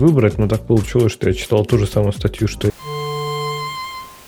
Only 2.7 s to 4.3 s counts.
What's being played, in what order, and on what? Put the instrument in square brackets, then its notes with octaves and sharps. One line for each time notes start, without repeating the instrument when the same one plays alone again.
[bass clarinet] D3 [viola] C6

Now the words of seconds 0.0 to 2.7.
выбрать, но так получилось, что я читал ту же самую статью, что